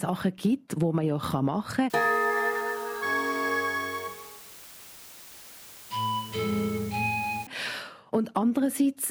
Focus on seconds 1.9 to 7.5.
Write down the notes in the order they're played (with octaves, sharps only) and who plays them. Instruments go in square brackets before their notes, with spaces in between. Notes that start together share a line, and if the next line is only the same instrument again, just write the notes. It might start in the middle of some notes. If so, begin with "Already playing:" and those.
[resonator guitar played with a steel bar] A#3 [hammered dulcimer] G#4 [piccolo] A6
[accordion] F#2 C#6 [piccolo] G#6
[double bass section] A2 [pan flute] B5
[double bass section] F2 A2 G#3 [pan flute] A4
[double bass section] A2 [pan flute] G#5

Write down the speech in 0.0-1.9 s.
Sachen gibt, wo man ja machen